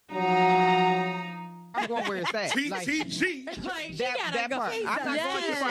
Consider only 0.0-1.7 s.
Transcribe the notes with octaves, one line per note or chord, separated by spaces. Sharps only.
F3 F#3 D#4 A#5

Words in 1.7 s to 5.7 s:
I'm going where it's at. TTG. Like, she that, gotta that go. part. I'm not going too far.